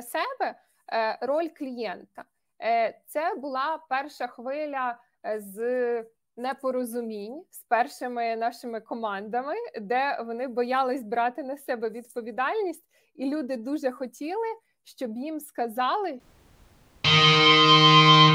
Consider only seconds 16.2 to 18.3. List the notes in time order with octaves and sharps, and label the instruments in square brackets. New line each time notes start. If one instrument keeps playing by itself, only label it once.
[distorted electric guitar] D#3 [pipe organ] C6